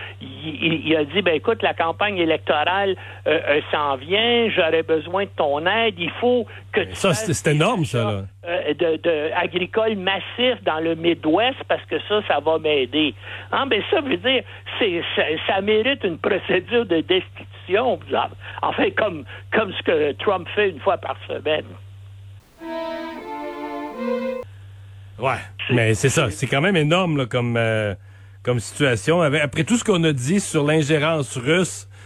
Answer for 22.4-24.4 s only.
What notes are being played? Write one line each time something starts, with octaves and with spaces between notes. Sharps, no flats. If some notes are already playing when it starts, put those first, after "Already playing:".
B3 D#4 E4
D4 F4 A4
A#3 B4 C5